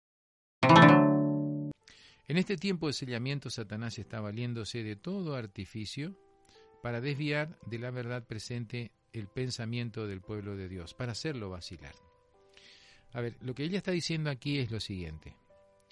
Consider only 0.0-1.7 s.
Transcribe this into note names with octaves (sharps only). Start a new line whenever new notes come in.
C3
E3
A3
D3
F#3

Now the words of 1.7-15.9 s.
En este tiempo de sellamiento Satanás está valiéndose de todo artificio para desviar de la verdad presente el pensamiento del pueblo de Dios, para hacerlo vacilar. A ver, lo que ella está diciendo aquí es lo siguiente.